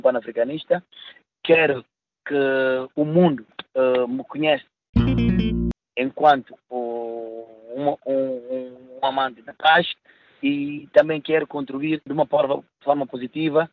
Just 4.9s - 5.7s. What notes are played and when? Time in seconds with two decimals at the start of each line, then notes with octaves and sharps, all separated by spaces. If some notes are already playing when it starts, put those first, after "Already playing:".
4.96 A#1 A#2 A#3
5.07 C4
5.18 A#3
5.28 F#3
5.39 A3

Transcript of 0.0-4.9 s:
pan-africanista. Quero que o mundo uh, me conhece